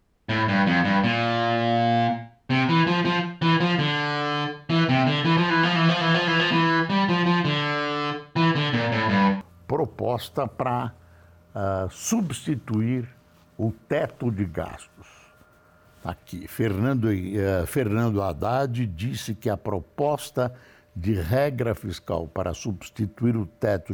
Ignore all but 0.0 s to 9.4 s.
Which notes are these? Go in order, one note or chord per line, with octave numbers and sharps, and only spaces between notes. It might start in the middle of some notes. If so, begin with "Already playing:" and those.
A2
G2
F2
G2
A#2
C3
E3
F3
F3
E3
F3
D3
E3
C3
D3
E3
F3
E3
F3
E3
F3
E3
F3
E3
F3
E3
G3
F3
F3
D3
E3
D3
A#2
A2
G2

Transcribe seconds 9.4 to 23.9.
proposta para uh, substituir o teto de gastos. Aqui, Fernando, uh, Fernando Haddad disse que a proposta de regra fiscal para substituir o teto